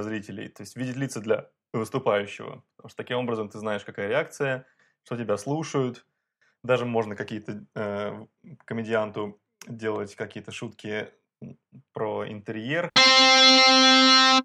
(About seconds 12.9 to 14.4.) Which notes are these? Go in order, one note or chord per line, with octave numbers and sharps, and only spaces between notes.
C4 C5